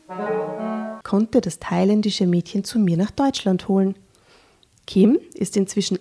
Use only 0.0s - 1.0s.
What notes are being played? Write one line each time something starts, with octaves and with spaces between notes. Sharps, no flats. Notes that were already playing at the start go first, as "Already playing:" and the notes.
Already playing: D#4
F#3
G#3
D#3 F#3 A4 D#5 G#5
F#3 A3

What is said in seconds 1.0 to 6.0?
konnte das thailändische Mädchen zu mir nach Deutschland holen. Kim ist inzwischen